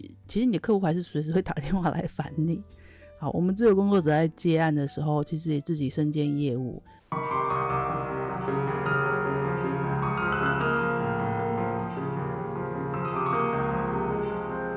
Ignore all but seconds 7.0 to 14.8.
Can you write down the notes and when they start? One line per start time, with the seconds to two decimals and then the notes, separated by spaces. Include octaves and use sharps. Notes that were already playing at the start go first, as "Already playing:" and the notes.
7.12 D#3 B5 C#6
7.31 C3 C6 D6
7.50 C2 C#6 D#6
7.69 C2 D6 E6
7.90 D#3
8.08 C3
8.28 F#3
8.48 C#3
8.67 D#2
8.86 D#2 D#6 F6
9.06 F#3
9.26 C#3
9.45 F3
9.64 C#3
9.84 C#2
10.02 C#2 C#6 D#6
10.17 F3 D#6 F6
10.32 E6 F#6
10.41 C#3
10.46 E6 F#6
10.60 A#3 D#6 F6
10.81 F3
10.99 A2
11.19 A2
11.39 A#3
11.58 F3
11.77 F3
11.97 C#3
12.17 D#2
12.36 D#2
12.55 F3
12.75 C#3
12.93 F3 E6
13.05 D#6
13.13 C3 D6
13.26 C#6 D#6
13.33 A#3
13.52 C#2
13.71 F3
13.91 C3
14.11 G#3
14.29 F3
14.50 C4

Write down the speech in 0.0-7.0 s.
其实你的客户还是随时会打电话来烦你。好，我们自由工作者在接案的时候，其实也自己身兼业务，